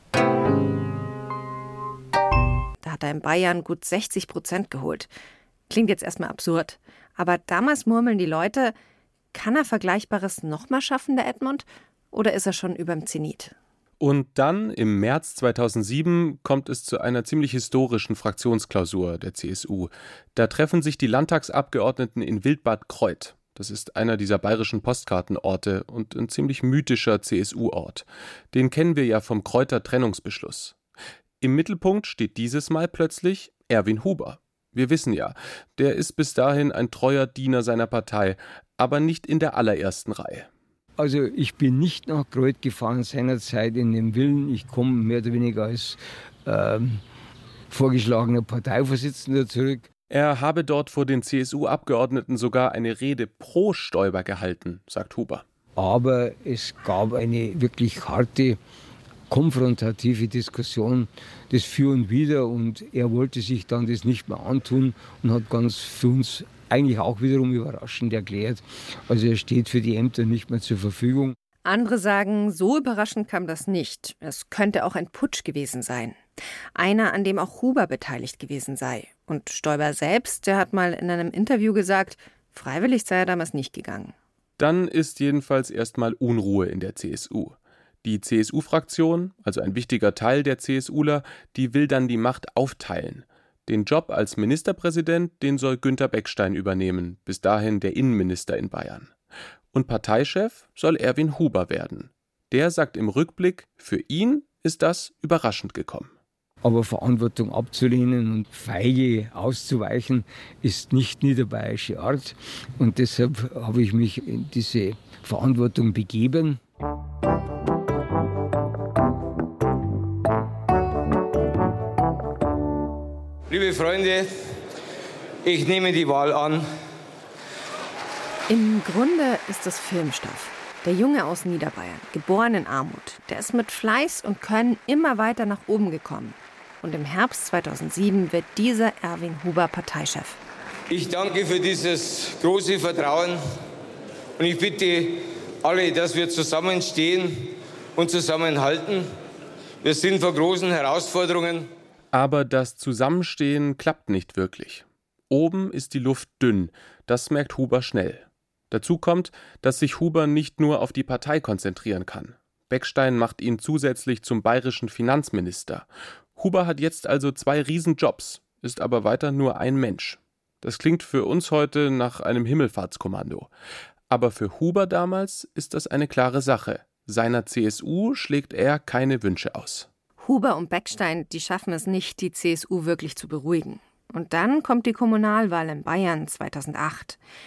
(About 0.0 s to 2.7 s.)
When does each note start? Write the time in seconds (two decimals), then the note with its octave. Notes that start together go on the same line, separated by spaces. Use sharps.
0.14 A2 C3 B3 E4
0.45 G#2 D#3 G#3 C#4
1.30 C6
2.13 G4 D5 G5 A#5
2.32 G#1 D#2 B2 C6 E7